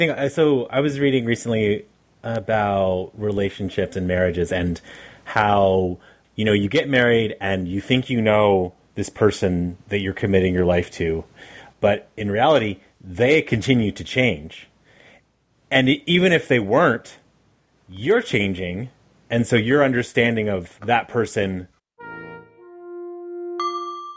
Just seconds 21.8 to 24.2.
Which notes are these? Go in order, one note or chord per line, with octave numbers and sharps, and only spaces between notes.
A1 E2 A#4
F4
D6